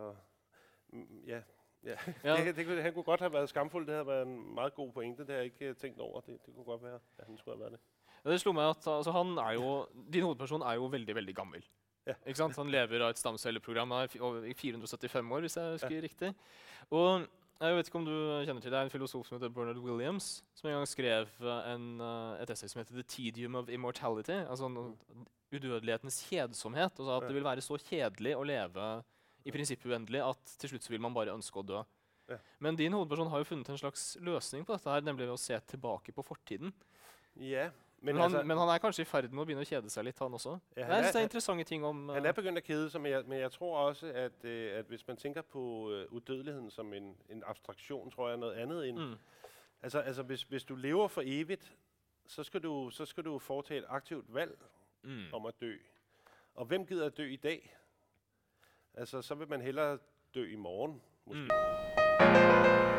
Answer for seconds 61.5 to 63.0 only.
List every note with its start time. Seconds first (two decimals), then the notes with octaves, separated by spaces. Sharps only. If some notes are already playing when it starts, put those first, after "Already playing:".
Already playing: D#5
61.97 D#5
62.19 A#1 A#2 F3 G#3 C#5
62.35 C5
62.49 B4
62.64 C5